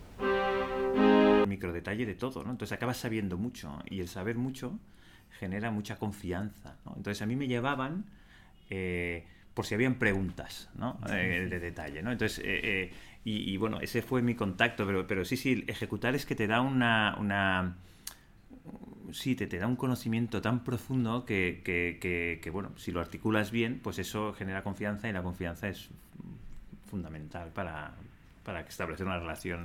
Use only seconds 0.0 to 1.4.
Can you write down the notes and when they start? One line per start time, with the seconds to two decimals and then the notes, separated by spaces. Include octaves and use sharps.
0.20 G3 C4 G4
0.95 G#3 C4 D#4 G#4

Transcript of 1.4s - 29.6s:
microdetalle de todo, ¿no? Entonces acabas sabiendo mucho y el saber mucho genera mucha confianza, ¿no? Entonces a mí me llevaban eh, por si habían preguntas, ¿no? Eh, de detalle, ¿no? Entonces, eh, eh, y, y, bueno, ese fue mi contacto, pero, pero sí, sí, ejecutar es que te da una... una sí, te, te da un conocimiento tan profundo que, que, que, que, bueno, si lo articulas bien, pues eso genera confianza y la confianza es fundamental para, para establecer una relación